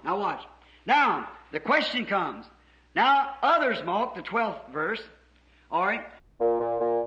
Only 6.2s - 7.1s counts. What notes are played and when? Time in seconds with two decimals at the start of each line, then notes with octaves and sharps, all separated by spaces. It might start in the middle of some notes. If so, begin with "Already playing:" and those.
6.41 A#2
6.60 A#2
6.80 A#2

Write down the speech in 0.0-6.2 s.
Now watch. Now, the question comes. Now, others mocked the 12th verse. Alright.